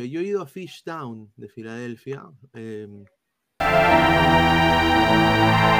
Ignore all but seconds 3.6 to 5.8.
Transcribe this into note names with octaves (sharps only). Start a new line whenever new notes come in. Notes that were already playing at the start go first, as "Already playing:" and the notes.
Already playing: F2 D3 E5 F5 G5 A5
E2 E3 G5 A#5
G5 A#5
A2 E3 G5 A#5
A5 C6